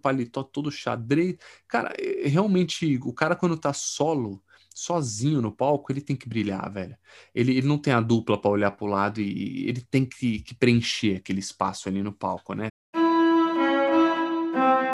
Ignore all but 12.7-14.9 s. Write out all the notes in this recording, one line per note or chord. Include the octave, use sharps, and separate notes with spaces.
E4
C#4
E4
C4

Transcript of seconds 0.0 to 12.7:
paletó todo xadrez. Cara, realmente, o cara quando tá solo, sozinho no palco, ele tem que brilhar, velho. Ele, ele não tem a dupla para olhar para o lado e ele tem que, que, preencher aquele espaço ali no palco, né?